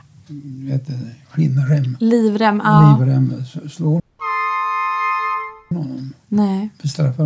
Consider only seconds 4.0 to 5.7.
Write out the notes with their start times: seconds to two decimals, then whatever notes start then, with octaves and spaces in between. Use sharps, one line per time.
4.22 A4 C6 D#6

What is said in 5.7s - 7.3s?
honom, Nej. bestraffar